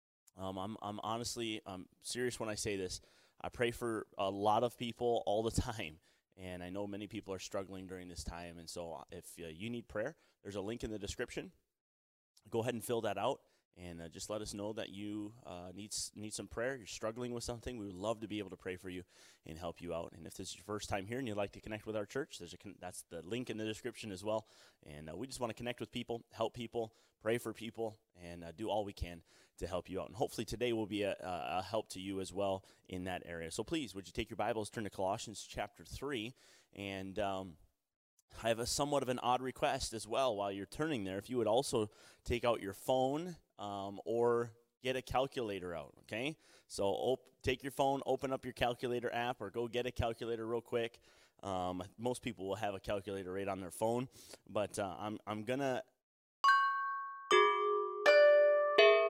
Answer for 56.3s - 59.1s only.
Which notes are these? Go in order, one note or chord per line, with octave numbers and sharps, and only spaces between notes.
C#6 G6
F#4 G#4 D6
D5 F#6
G#4 A#4 E5